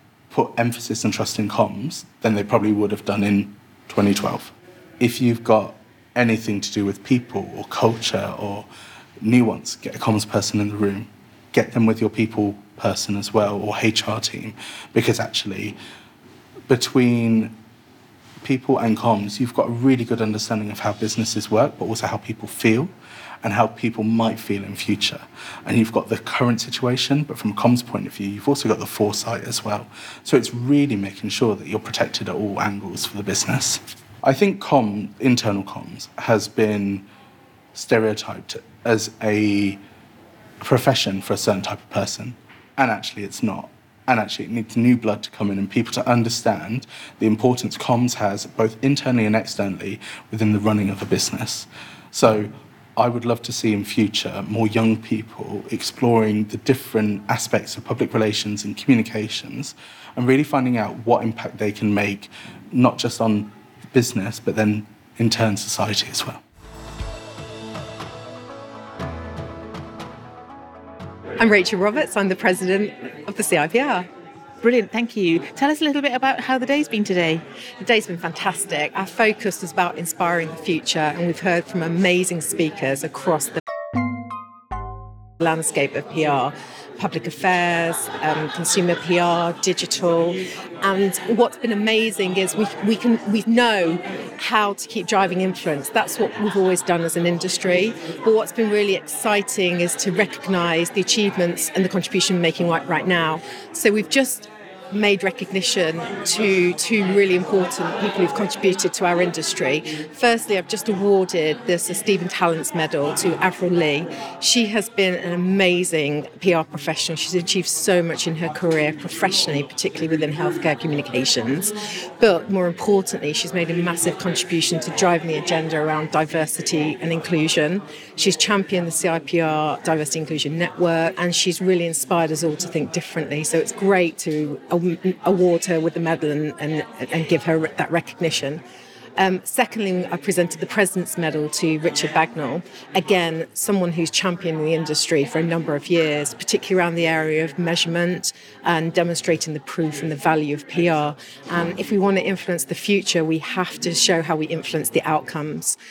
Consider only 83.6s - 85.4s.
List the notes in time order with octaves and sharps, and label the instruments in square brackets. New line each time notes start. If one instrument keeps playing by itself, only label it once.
[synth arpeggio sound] D5 E5 C#6 A#6
G#2 A#3 B3 F5 C6 C7
C6 D#6
G1 G#2 F#5 C6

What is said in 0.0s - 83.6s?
put emphasis and trust in comms than they probably would have done in 2012. If you've got anything to do with people or culture or nuance, get a comms person in the room, get them with your people person as well or HR team, because actually, between people and comms, you've got a really good understanding of how businesses work, but also how people feel and how people might feel in future. And you've got the current situation, but from a comms point of view, you've also got the foresight as well. So it's really making sure that you're protected at all angles for the business. I think com, internal comms, has been stereotyped as a profession for a certain type of person, and actually it's not. And actually, it needs new blood to come in and people to understand the importance comms has both internally and externally within the running of a business. So, I would love to see in future more young people exploring the different aspects of public relations and communications and really finding out what impact they can make, not just on business, but then in turn society as well. I'm Rachel Roberts. I'm the president of the CIPR. Brilliant, thank you. Tell us a little bit about how the day's been today. The day's been fantastic. Our focus is about inspiring the future, and we've heard from amazing speakers across the